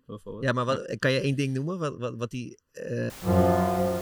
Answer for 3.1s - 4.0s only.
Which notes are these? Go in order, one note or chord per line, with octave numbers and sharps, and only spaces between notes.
F#2 F3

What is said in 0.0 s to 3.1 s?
Bijvoorbeeld. Ja, maar wat, kan je één ding noemen, wat, wat, wat hij eh,